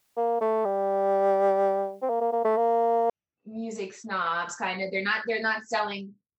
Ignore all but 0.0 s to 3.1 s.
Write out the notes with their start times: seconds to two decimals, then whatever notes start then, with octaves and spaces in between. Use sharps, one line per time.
0.17 A#3
0.41 A3
0.65 G3
2.02 C4
2.09 A#3
2.21 A#3
2.32 A#3
2.45 A3
2.57 A#3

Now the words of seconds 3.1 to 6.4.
music snobs, kind of. They're not they're not selling